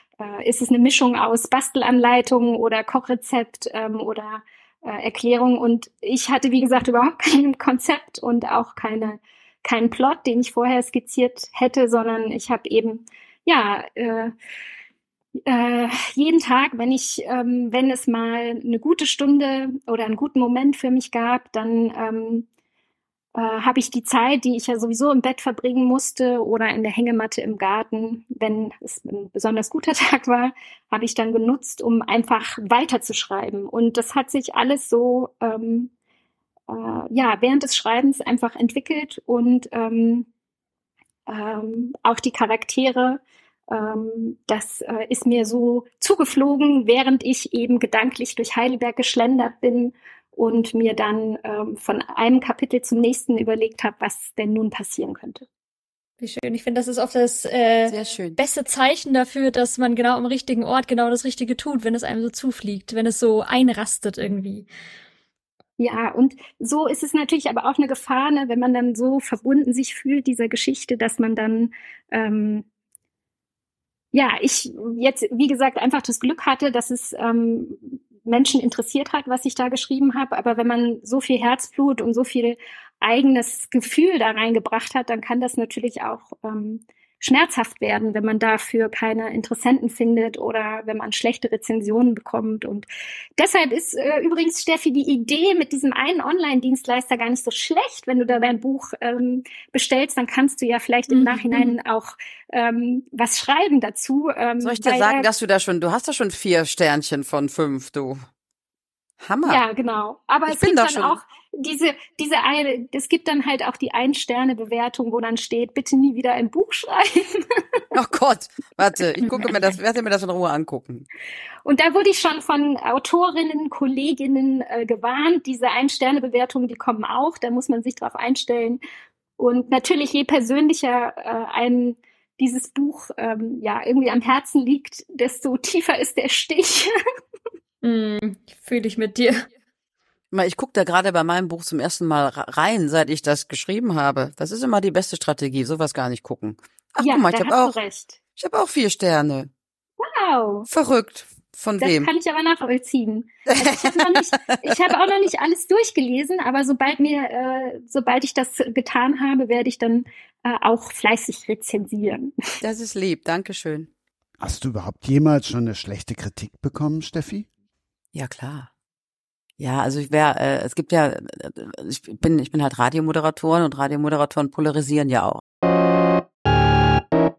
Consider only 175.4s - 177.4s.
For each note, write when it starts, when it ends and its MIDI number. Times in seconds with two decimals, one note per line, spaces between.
175.63 176.19 53
175.63 176.19 61
175.63 176.19 66
175.63 176.19 72
175.63 176.19 75
176.46 176.98 38
176.46 176.98 45
176.46 176.98 67
176.46 176.98 80
176.46 176.98 89
177.12 177.28 52
177.12 177.28 61
177.12 177.28 63
177.12 177.28 64
177.12 177.28 70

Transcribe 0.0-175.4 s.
äh, ist es eine Mischung aus Bastelanleitung oder Kochrezept ähm, oder äh, Erklärung? Und ich hatte, wie gesagt, überhaupt kein Konzept und auch keine keinen Plot, den ich vorher skizziert hätte, sondern ich habe eben ja, äh, äh, jeden Tag, wenn ich, ähm, wenn es mal eine gute Stunde oder einen guten Moment für mich gab, dann ähm, äh, habe ich die Zeit, die ich ja sowieso im Bett verbringen musste oder in der Hängematte im Garten, wenn es ein besonders guter Tag war, habe ich dann genutzt, um einfach weiterzuschreiben. Und das hat sich alles so ähm, äh, ja während des Schreibens einfach entwickelt und ähm, ähm, auch die Charaktere ähm, das äh, ist mir so zugeflogen, während ich eben gedanklich durch Heidelberg geschlendert bin und mir dann ähm, von einem Kapitel zum nächsten überlegt habe, was denn nun passieren könnte. Wie schön. Ich finde, das ist oft das äh, Sehr schön. beste Zeichen dafür, dass man genau am richtigen Ort genau das Richtige tut, wenn es einem so zufliegt, wenn es so einrastet irgendwie. Ja, und so ist es natürlich aber auch eine Gefahr, ne, wenn man dann so verbunden sich fühlt dieser Geschichte, dass man dann ähm, ja, ich jetzt, wie gesagt, einfach das Glück hatte, dass es ähm, Menschen interessiert hat, was ich da geschrieben habe. Aber wenn man so viel Herzblut und so viel eigenes Gefühl da reingebracht hat, dann kann das natürlich auch ähm, schmerzhaft werden, wenn man dafür keine Interessenten findet oder wenn man schlechte Rezensionen bekommt. Und deshalb ist äh, übrigens, Steffi, die Idee mit diesem einen Online-Dienstleister gar nicht so schlecht. Wenn du da dein Buch ähm, bestellst, dann kannst du ja vielleicht im Mhm. Nachhinein auch ähm, was schreiben dazu. Ähm, Soll ich dir sagen, dass du da schon, du hast da schon vier Sternchen von fünf, du. Hammer. Ja, genau. Aber Ich es gibt da dann schon. auch diese, diese eine, es gibt dann halt auch die Ein-Sterne-Bewertung, wo dann steht, bitte nie wieder ein Buch schreiben. Ach Gott, warte, ich gucke mir das, werde mir das in Ruhe angucken. Und da wurde ich schon von Autorinnen, Kolleginnen äh, gewarnt, diese Ein-Sterne-Bewertungen, die kommen auch, da muss man sich drauf einstellen. Und natürlich, je persönlicher äh, einem dieses Buch ähm, ja irgendwie am Herzen liegt, desto tiefer ist der Stich. Mm, Fühle ich mit dir. Mal, Ich gucke da gerade bei meinem Buch zum ersten Mal rein, seit ich das geschrieben habe. Das ist immer die beste Strategie, sowas gar nicht gucken. Ach, ja, guck mal, ich habe auch, ich habe auch vier Sterne. Wow. Verrückt. Von Das wem? kann ich aber nachvollziehen. Also ich habe noch nicht, ich habe auch noch nicht alles durchgelesen, aber sobald mir, äh, sobald ich das getan habe, werde ich dann äh, auch fleißig rezensieren. Das ist lieb, Dankeschön. Hast du überhaupt jemals schon eine schlechte Kritik bekommen, Steffi? Ja, klar. Ja, also ich wäre, äh, es gibt ja, äh, ich bin, ich bin halt Radiomoderatorin und Radiomoderatoren polarisieren ja auch.